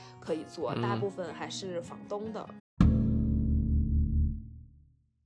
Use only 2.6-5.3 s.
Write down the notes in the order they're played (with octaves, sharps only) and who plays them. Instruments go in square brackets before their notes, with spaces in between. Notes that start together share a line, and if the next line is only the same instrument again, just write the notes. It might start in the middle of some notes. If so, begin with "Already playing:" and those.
[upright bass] D#1 D2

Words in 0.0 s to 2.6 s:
可以做，大部分还是房东的。